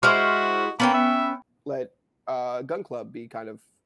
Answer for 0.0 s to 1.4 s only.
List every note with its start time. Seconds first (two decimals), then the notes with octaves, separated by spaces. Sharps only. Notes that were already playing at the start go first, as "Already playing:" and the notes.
0.03 G#3 E4 F#4 C5 C#6 F6
0.80 A#3 B3 C#4 G5 B5
0.94 E5